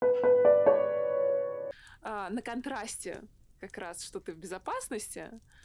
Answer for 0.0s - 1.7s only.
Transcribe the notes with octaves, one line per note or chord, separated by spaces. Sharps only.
B4
B4
D5
C#5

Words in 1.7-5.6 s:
а, на контрасте как раз, что ты в безопасности,